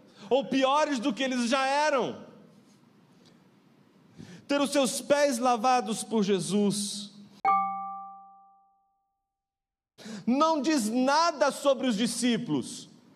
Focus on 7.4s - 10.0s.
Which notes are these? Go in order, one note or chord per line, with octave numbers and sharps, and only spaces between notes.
G5 D6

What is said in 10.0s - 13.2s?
não diz nada sobre os discípulos,